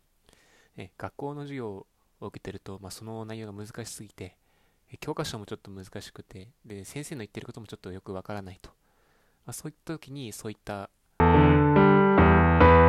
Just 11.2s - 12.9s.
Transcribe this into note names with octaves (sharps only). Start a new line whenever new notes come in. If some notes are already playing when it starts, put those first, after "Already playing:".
Already playing: E2 A4
D3
G3
E2
E2 B4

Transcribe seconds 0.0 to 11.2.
え学校の授業を受けてると、まあ、その内容が難しすぎて教科書もちょっと難しくてで先生の言ってることもちょっとよくわからないと、まあ、そういった時にそういった